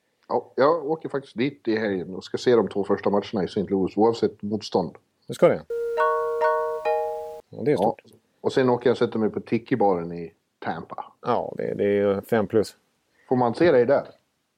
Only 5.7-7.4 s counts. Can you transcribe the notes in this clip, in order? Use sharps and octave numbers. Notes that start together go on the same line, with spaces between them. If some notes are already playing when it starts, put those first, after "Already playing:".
Already playing: A#4
D#5 A#5 C#6 F#6
D#5 A#5 C#6 F#6
A#4 D#5 G#5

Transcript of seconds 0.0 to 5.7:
Ja, jag åker faktiskt dit i helgen och ska se de två första matcherna i St. Louis oavsett motstånd. Det ska det?